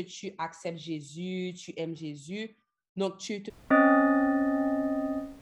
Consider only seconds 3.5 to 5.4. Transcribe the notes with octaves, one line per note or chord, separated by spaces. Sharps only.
C4 C#4 D#5 D#6 A6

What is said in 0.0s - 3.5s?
tu acceptes Jésus, tu aimes Jésus, donc tu te